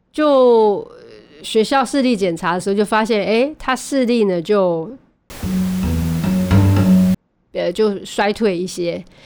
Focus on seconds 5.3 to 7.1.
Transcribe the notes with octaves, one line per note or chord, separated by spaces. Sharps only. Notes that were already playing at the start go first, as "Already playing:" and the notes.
F#2
E2
F#2
G2
F#2